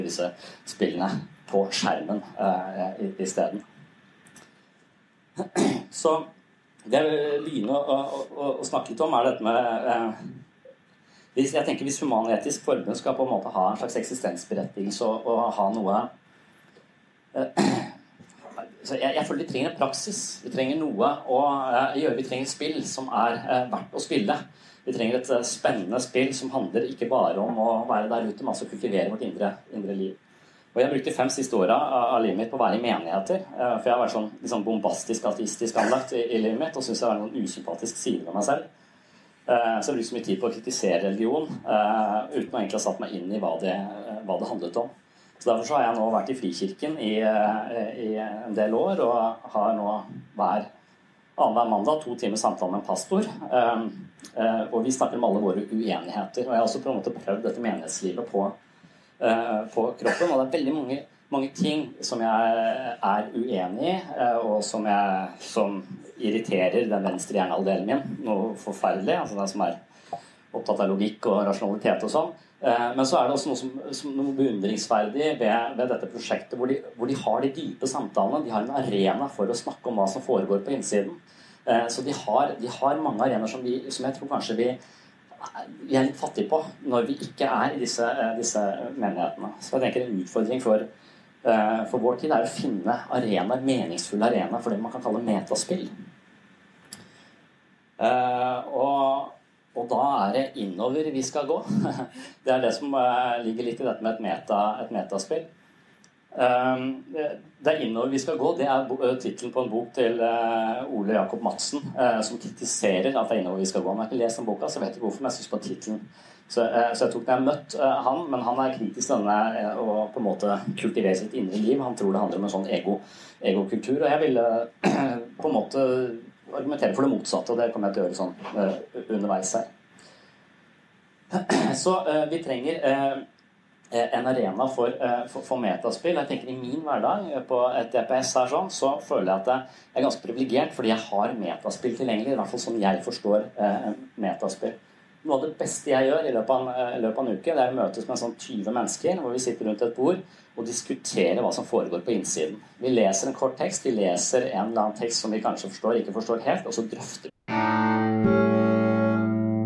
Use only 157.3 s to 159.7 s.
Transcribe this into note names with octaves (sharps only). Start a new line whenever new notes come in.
A2 D4 D#4
G3 C#4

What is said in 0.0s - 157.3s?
disse spillene på skjermen isteden. Så det begynne å, å, å, snakke litt om, er dette med hvis, jeg tenker Hvis Human-Etisk Forbund skal på en måte ha en slags eksistensberettigelse og, og ha noe uh, jeg, jeg, føler vi trenger en praksis. Vi trenger noe å uh, gjøre. Vi trenger spill som er uh, verdt å spille. Vi trenger et uh, spennende spill som handler ikke bare om å være der ute, men også kultivere vårt indre, indre liv. Og Jeg brukte fem siste åra av livet mitt på å være i menigheter. For jeg har vært sånn, liksom bombastisk ateistisk anlagt i, i livet mitt og syns jeg har noen usympatisk sider ved meg selv. Så jeg har brukt så mye tid på å kritisere religion uten å egentlig ha satt meg inn i hva det, hva det handlet om. Så Derfor så har jeg nå vært i Frikirken i, eh, i en del år, og har nå hver annenhver mandag to timer samtale med en pastor. Um, uh, og vi snakker om alle våre uenigheter. Og jeg har også på en måte prøvd dette menighetslivet på, på kroppen. Og det er veldig mange, mange, ting som jeg er uenig i, og som, jeg, som irriterer den venstre hjernehalvdelen min noe forferdelig. altså det som er opptatt av logikk og rasjonalitet og sånn. Eh, men så er det også noe, som, som noe beundringsverdig ved, ved, dette prosjektet, hvor de, hvor de, har de dype samtalene. De har en arena for å snakke om hva som foregår på innsiden. Eh, så de har, de har mange arenaer som, som, jeg tror kanskje vi, vi, er litt fattige på når vi ikke er i disse, eh, disse menighetene. Så jeg tenker en utfordring for, for vår tid er å finne arenaer, meningsfulle arenaer for det man kan kalle metaspill. og og da er det innover vi skal gå. Det er det som eh, ligger litt i dette med et, meta, et metaspill. Ehm, det er innover vi skal gå. Det er eh, tittelen på en bok til eh, Ole Jakob Madsen som kritiserer at det er innover vi skal gå. Om jeg har ikke lest den boka, så vet ikke hvorfor, men jeg syns på tittelen så, så, jeg tok den jeg møtt han, men han er kritisk til denne å på en måte kultivere sitt indre liv. Han tror det handler om en sånn ego, egokultur. Og jeg ville på en måte argumentere for det motsatte, og det kommer jeg til å gjøre sånn uh, underveis her. Så uh, vi trenger uh, en arena for, for, for, metaspill. Jeg tenker I min hverdag på et DPS her sånn, så føler jeg at jeg er ganske privilegert fordi jeg har metaspill tilgjengelig. I hvert fall som jeg forstår metaspill. Noe av det beste jeg gjør i løpet av en, løpet av en uke, det er å møtes med sånn 20 mennesker hvor vi sitter rundt et bord og diskuterer hva som foregår på innsiden. Vi leser en kort tekst, vi leser en eller annen tekst som vi kanskje forstår, ikke forstår helt, og så drøfter